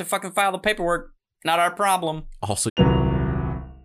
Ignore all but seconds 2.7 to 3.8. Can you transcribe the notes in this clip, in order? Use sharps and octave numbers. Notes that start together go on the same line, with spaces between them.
D#1 C2 F#3 B4 F7